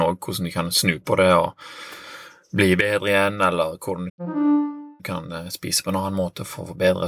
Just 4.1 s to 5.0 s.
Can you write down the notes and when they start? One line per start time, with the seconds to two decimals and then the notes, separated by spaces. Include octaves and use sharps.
4.20 F3
4.27 D#4
4.34 D4